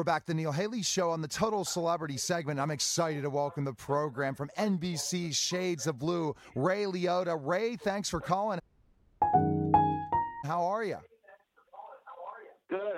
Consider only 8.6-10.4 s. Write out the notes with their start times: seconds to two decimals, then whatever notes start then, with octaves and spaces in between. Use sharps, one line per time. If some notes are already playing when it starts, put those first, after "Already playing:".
9.22 G#5
9.33 F#2 D#3 G#3 D#4 F#5
9.74 G#5
10.12 A#5